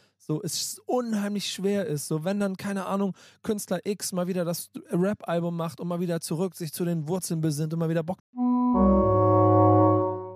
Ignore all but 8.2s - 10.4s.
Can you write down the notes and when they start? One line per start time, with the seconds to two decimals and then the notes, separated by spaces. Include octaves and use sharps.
8.36 B3
8.75 C2 F#3
9.02 G#2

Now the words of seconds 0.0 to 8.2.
so es unheimlich schwer ist, so wenn dann, keine Ahnung, Künstler X mal wieder das Rap-Album macht und mal wieder zurück sich zu den Wurzeln besinnt und mal wieder Bock